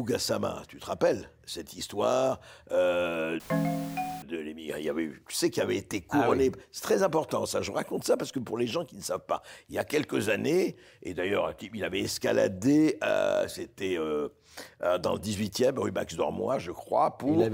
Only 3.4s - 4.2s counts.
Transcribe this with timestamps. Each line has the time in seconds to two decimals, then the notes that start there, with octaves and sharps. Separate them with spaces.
3.50 E3 G#3 C#4 E5
3.65 F5
3.97 F#5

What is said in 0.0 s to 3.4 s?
Gassama. Tu te rappelles? Cette histoire euh,